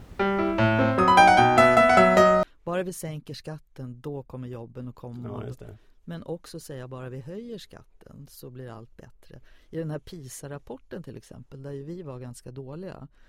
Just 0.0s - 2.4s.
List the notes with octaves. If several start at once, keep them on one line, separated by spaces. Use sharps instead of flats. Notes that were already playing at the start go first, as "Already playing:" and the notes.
G3
E4
A2
C4
F#3 D#6
B5
D#4 G5
F#5
B2 G5
B3 E5
B3 E5
F#5
F#3 E5
F#3 D#5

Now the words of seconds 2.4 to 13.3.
bara vi sänker skatten då kommer jobben att komma. Ja, det. Men också säga bara vi höjer skatten så blir allt bättre. I den här PISA-rapporten till exempel, där ju vi var ganska dåliga.